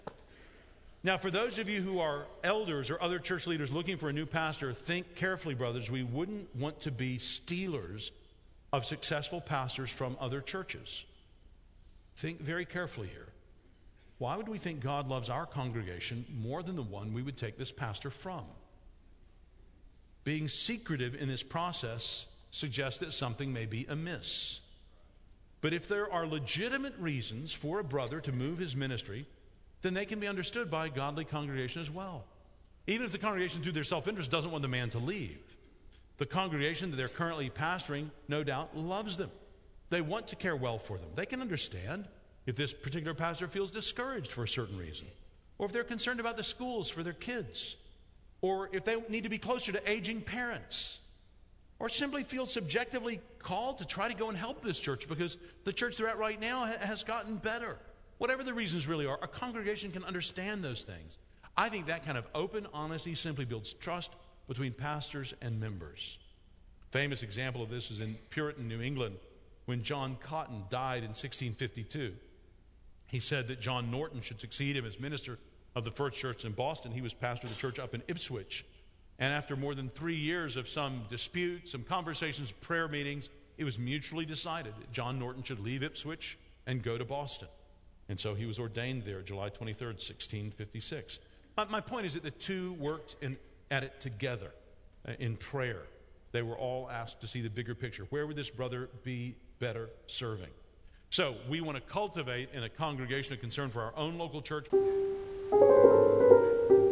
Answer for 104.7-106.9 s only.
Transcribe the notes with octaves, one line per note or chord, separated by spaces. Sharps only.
G4
G#4
C#5
C5
B4
A#4
A4
B4
A#4
G4